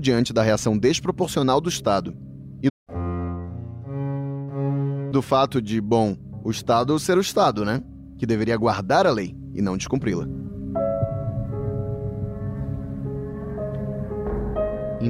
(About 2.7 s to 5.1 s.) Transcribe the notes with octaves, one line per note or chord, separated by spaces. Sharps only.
F2
A#2
C#3
C#3